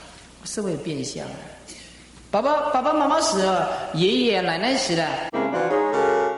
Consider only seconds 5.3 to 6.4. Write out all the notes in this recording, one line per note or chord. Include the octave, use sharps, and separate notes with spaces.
G2 C#3 G#3 A#3 C4 E4
E3 F3 D4 F4 F#4
G#3 D#4 C#5
C#3 G#3 F#4 G4 A4 A#4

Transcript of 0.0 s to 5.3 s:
社会变相了，爸爸爸爸妈妈死了，爷爷奶奶死了，